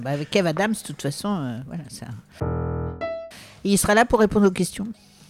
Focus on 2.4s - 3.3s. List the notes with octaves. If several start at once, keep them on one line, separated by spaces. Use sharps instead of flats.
E1
E5